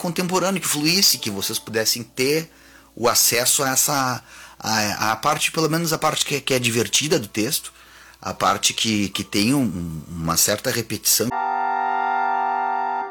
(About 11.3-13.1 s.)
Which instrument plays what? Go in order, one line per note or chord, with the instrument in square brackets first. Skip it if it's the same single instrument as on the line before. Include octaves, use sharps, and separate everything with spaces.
[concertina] B3 G4 F5 A5 A#5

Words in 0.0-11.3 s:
contemporâneo, que fluísse, que vocês pudessem ter o acesso a essa a, a parte, pelo menos a parte que é, que é divertida do texto, a parte que, que tem um, uma certa repetição